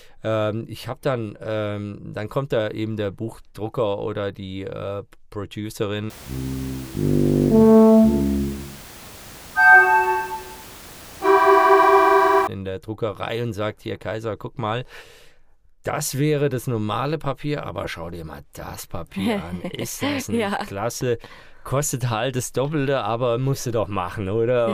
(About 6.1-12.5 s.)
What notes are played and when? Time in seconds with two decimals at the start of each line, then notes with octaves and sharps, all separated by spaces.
6.28 C2
6.94 G1
7.51 A3
8.03 C#2
9.56 F#5 A5 D#6 G6
9.75 F#4 A5
11.22 E4 F#4 G4 G5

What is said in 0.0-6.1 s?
Ähm, ich habe dann, ähm, dann kommt da eben der Buchdrucker oder die äh, Producerin